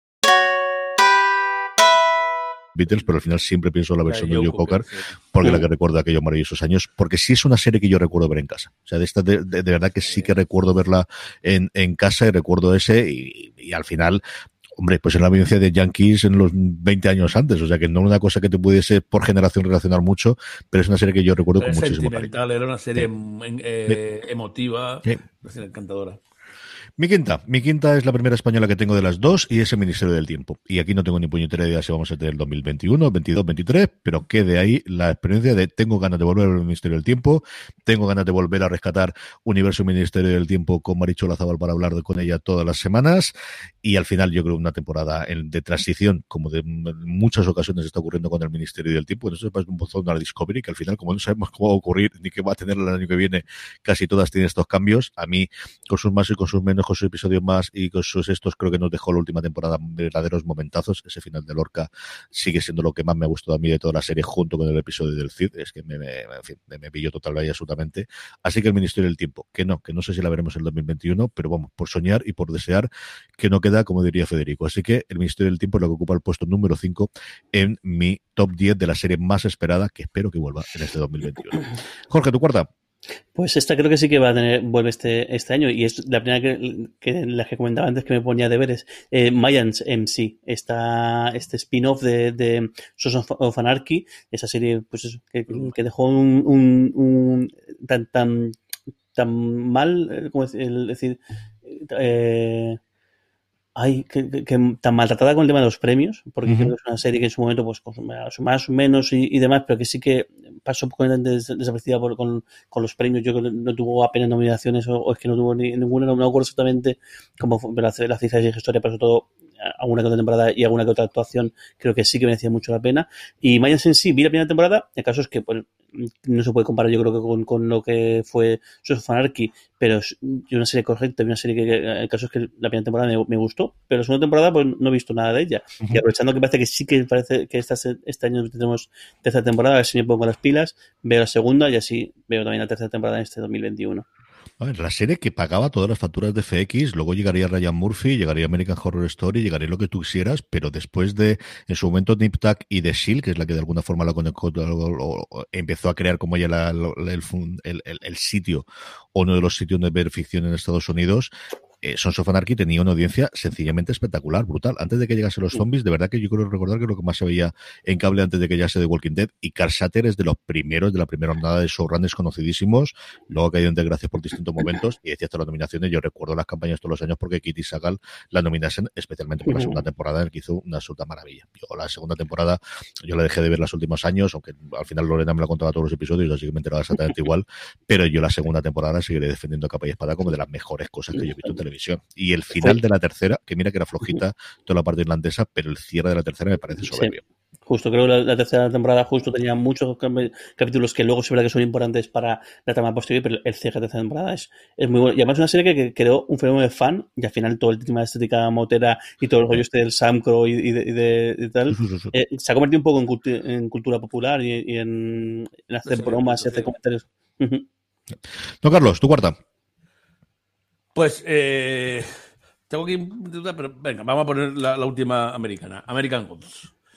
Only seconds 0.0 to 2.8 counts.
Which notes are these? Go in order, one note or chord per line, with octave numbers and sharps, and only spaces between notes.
F#4 C#5
G4 B4 G5
B4 E5